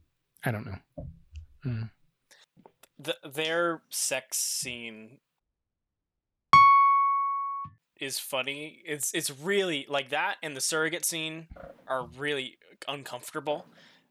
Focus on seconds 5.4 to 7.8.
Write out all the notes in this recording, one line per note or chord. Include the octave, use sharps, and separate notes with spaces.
C#6